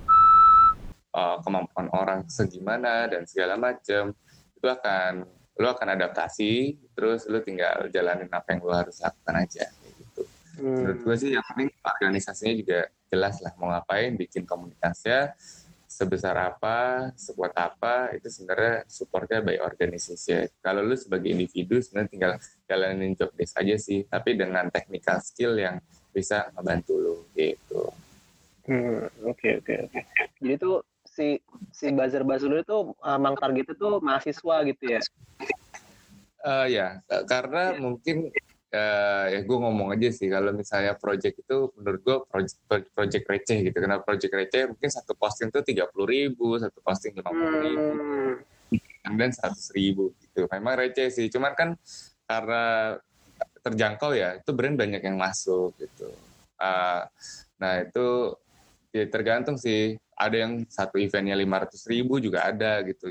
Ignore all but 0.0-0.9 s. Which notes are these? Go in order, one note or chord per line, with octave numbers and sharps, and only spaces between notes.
E6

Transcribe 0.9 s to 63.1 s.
uh, kemampuan orang segimana dan segala macam itu akan lu akan adaptasi terus lu tinggal jalanin apa yang lu harus lakukan aja gitu hmm. menurut gue sih yang penting organisasinya juga jelas lah mau ngapain bikin komunitasnya sebesar apa, sekuat apa, itu sebenarnya supportnya by organisasi. Kalau lu sebagai individu sebenarnya tinggal jalanin job desk aja sih, tapi dengan technical skill yang bisa membantu lu gitu. Hmm, oke oke oke. Jadi tuh si si buzzer buzzer itu uh, mang target itu mahasiswa gitu ya? Uh, ya, karena yeah. mungkin uh, ya gue ngomong aja sih kalau misalnya project itu menurut gue project, project receh gitu. Karena project receh? Mungkin satu posting tuh tiga puluh ribu satu posting lima puluh ribu. Hmm. dan seratus ribu gitu. Memang receh sih cuman kan karena terjangkau ya itu brand banyak yang masuk gitu. Uh, nah itu ya tergantung sih. Ada yang satu eventnya lima ratus ribu juga ada gitu.